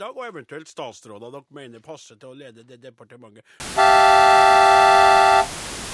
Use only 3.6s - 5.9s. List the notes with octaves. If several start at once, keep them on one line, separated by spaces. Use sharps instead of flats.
G4 E5 F5 A5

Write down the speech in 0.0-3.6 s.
dag, og eventuelt statsråder dere mener passer til å lede det departementet.